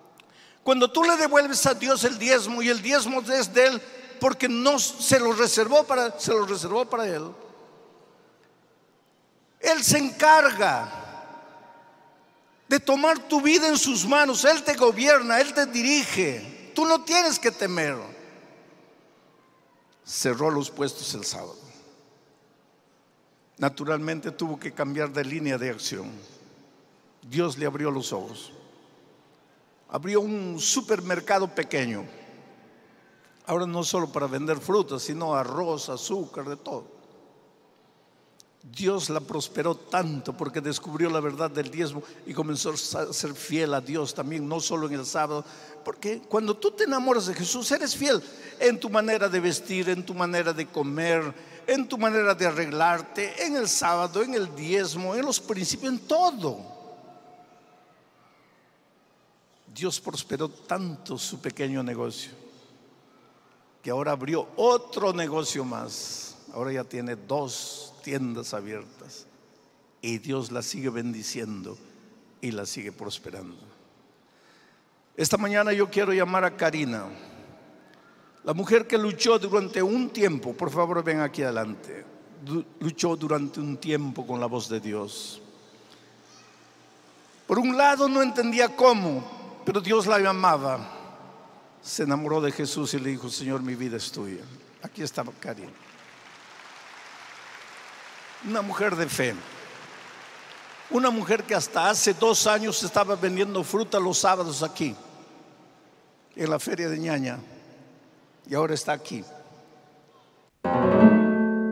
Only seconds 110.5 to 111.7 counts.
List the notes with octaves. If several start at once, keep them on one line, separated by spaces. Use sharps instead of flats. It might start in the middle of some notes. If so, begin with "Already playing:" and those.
F2
B2
F#2
G#2
A3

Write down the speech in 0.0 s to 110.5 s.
Cuando tú le devuelves a Dios el diezmo y el diezmo es de Él porque no se lo reservó para, se lo reservó para Él. Él se encarga de tomar tu vida en sus manos. Él te gobierna, Él te dirige. Tú no tienes que temer. Cerró los puestos el sábado. Naturalmente tuvo que cambiar de línea de acción. Dios le abrió los ojos. Abrió un supermercado pequeño. Ahora no solo para vender frutas, sino arroz, azúcar, de todo. Dios la prosperó tanto porque descubrió la verdad del diezmo y comenzó a ser fiel a Dios también, no solo en el sábado. Porque cuando tú te enamoras de Jesús, eres fiel en tu manera de vestir, en tu manera de comer, en tu manera de arreglarte, en el sábado, en el diezmo, en los principios, en todo. Dios prosperó tanto su pequeño negocio que ahora abrió otro negocio más. Ahora ya tiene dos tiendas abiertas y Dios la sigue bendiciendo y la sigue prosperando. Esta mañana yo quiero llamar a Karina, la mujer que luchó durante un tiempo, por favor ven aquí adelante, luchó durante un tiempo con la voz de Dios. Por un lado no entendía cómo, pero Dios la amaba. Se enamoró de Jesús y le dijo, Señor, mi vida es tuya. Aquí estaba Karin. Una mujer de fe. Una mujer que hasta hace dos años estaba vendiendo fruta los sábados aquí, en la feria de ñaña, y ahora está aquí.